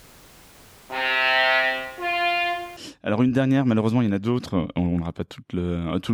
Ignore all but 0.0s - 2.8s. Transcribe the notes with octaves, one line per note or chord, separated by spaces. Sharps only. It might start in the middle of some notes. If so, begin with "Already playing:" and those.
C3
F4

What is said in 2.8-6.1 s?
Alors une dernière, malheureusement il y en a d'autres, on n'aura pas tout le, tout,